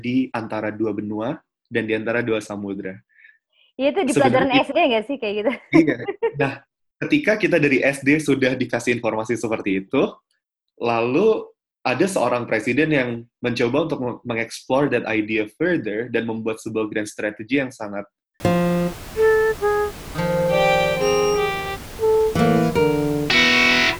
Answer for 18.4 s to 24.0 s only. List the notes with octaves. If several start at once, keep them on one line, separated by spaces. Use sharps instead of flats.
F3
A4
G#4
D#3 F3
G4 D5 G5
C4 G#4 F7
G4
A4
A2 E3 A#3
D3 A#4
B3 E4 F#4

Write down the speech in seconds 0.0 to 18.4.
di antara dua benua dan di antara dua samudra. Ya itu di pelajaran Sebenarnya- SD nggak sih kayak gitu? Iya. Nah, ketika kita dari SD sudah dikasih informasi seperti itu, lalu ada seorang presiden yang mencoba untuk meng- mengeksplor that idea further dan membuat sebuah grand strategy yang sangat